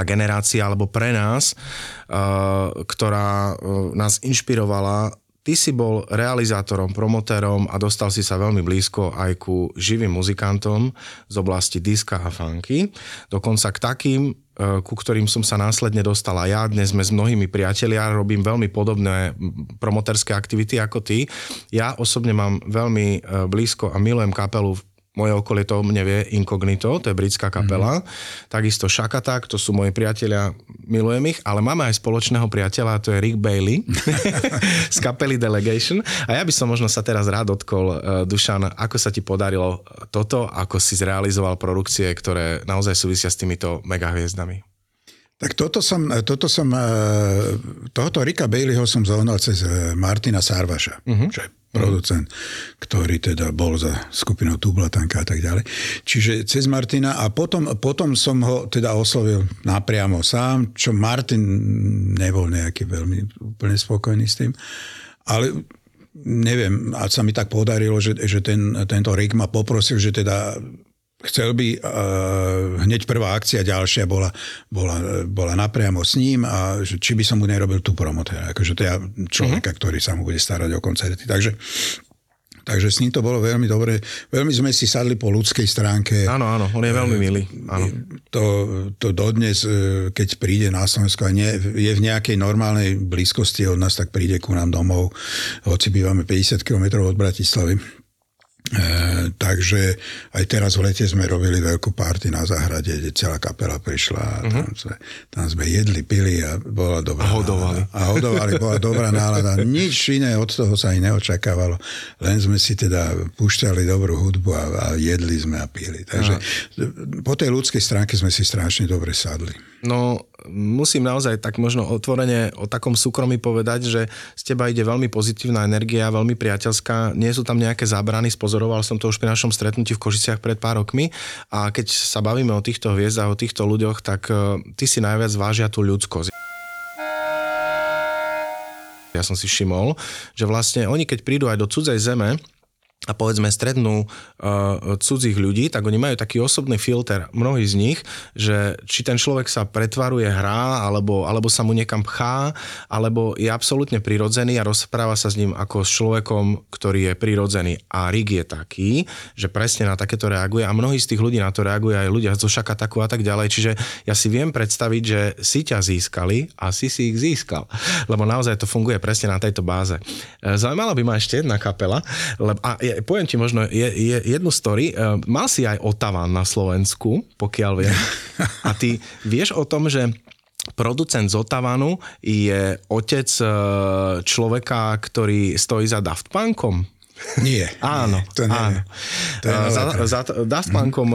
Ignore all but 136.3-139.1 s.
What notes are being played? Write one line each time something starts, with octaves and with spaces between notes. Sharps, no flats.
F5
D#4 F5 F#5 G#5